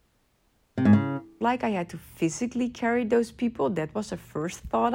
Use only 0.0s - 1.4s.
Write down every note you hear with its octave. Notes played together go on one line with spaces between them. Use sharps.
C3
G#2
C#3